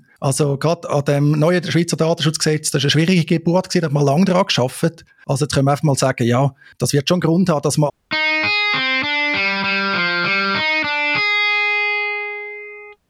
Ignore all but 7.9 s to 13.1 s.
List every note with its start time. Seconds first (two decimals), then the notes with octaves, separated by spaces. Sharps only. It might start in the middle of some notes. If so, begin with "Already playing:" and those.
8.12 D#4
8.43 G#4
8.74 C4
9.03 D4
9.34 G3
9.64 G3
9.94 F3
10.24 G3
10.55 D#4
10.84 D4
11.15 G#4